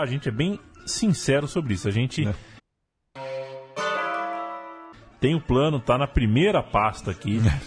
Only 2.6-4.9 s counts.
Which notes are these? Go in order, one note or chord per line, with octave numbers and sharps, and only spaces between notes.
C3
G3 A4 D5 C#6 D#6 F#6
E4 C#5 F5 B5
D6
B5 E6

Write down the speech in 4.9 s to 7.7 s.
tem o plano, tá na primeira pasta aqui.